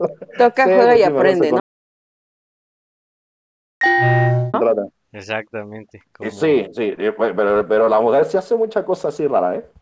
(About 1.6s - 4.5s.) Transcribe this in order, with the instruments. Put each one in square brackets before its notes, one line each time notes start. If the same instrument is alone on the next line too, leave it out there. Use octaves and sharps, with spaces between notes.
[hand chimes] F4 G5 A#6
[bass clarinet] B2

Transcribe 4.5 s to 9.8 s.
contrata. Exactamente. Como- Sí, sí, pues, pero, pero la mujer sí hace muchas cosas así raras, ¿eh?